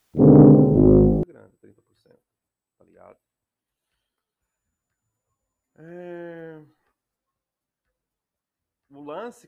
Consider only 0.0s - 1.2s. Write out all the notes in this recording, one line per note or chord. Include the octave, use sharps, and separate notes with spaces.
D#2 B2 D3 D#3 G#3 C4
G#1